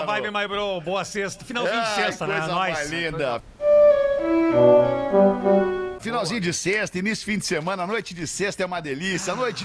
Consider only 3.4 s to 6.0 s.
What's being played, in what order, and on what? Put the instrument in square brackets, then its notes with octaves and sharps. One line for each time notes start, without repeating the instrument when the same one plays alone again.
[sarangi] D5
C#5
E4
[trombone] B2 [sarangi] D4
[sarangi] C#4
[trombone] G3 [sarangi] B3
[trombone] G3 [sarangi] F#4